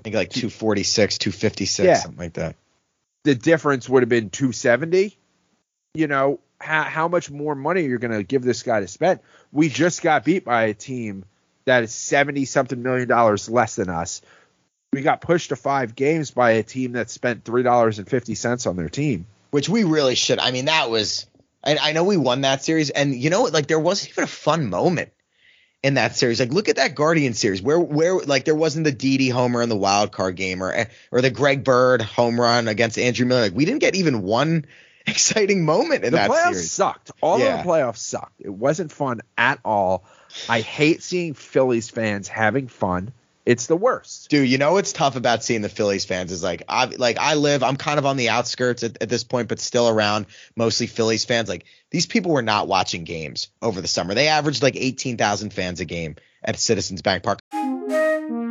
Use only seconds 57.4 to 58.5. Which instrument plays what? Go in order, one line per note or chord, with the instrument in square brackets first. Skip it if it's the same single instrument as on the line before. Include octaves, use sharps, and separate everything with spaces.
[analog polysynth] D#4 [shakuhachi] G#5
[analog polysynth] C4
F4
G#4
C4
[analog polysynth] D#4 [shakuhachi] D#5
[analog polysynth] A#3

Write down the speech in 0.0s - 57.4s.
I think like 246, 256, Yeah. something like that. the difference would have been 270 you know how, how much more money you're going to give this guy to spend we just got beat by a team that is 70 something million dollars less than us we got pushed to five games by a team that spent three dollars and fifty cents on their team Which we really should. I mean, that was. I, I know we won that series, and you know, like there wasn't even a fun moment in that series. Like, look at that Guardian series where where like there wasn't the Didi homer in the wild card game, or or the Greg Bird home run against Andrew Miller. Like, we didn't get even one exciting moment in the that playoffs series. sucked all Yeah. of the playoffs sucked it wasn't fun at all i hate seeing phillies fans having fun It's the worst. Dude, you know what's tough about seeing the Phillies fans is like I like I live I'm kind of on the outskirts at, at this point, but still around mostly Phillies fans. Like these people were not watching games over the summer. They averaged like 18,000 fans a game at Citizens Bank Park.